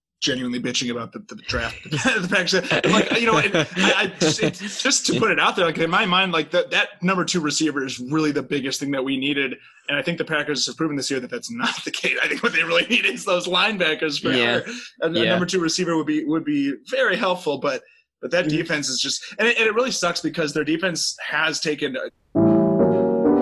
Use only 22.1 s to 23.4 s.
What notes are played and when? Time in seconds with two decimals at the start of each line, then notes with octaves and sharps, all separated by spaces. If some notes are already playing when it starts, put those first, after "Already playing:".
22.35 A2 E3 G3
22.79 F#3 A#3 C#4
23.24 B3 D4 G4 A#4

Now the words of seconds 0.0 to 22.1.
genuinely bitching about the, the draft. the fact that, like, you know, it, I, I just, it, just to put it out there, like in my mind, like that that number two receiver is really the biggest thing that we needed, and I think the Packers have proven this year that that's not the case. I think what they really need is those linebackers for Yeah. sure. A, a Yeah. number two receiver would be would be very helpful, but. But that Mhm. defense is just, and it, and it really sucks because their defense has taken, uh,